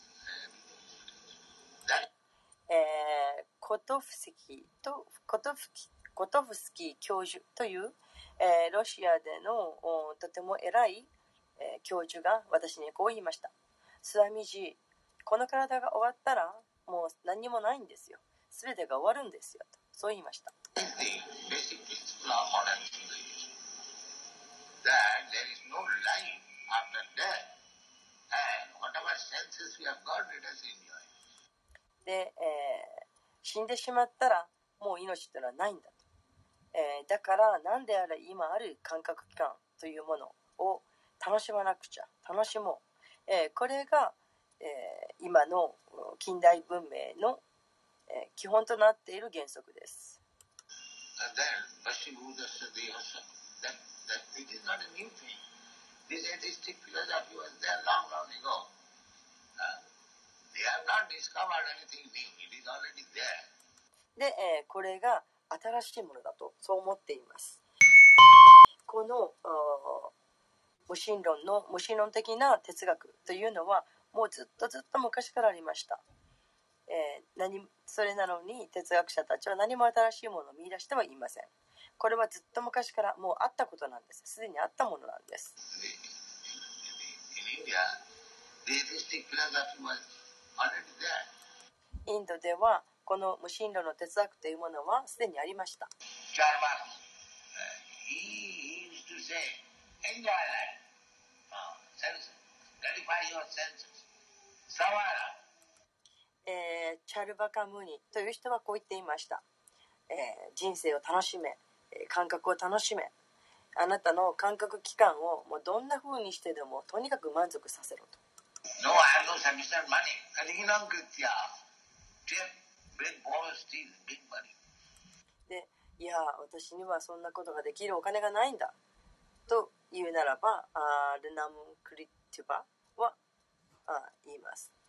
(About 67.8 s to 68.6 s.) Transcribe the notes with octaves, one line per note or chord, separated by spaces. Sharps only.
C#7
C6
C#6
C6